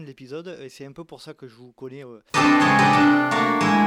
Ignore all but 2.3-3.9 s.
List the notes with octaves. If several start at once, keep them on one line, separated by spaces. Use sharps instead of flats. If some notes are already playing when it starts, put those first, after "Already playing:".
C4 D4 G4 A4 B4 D#5
C#3 G#3 C#5 D#5 C6
G4 A4 B4 D5 D#5
C3 D4
A3 A#3 F#4
G#3 E4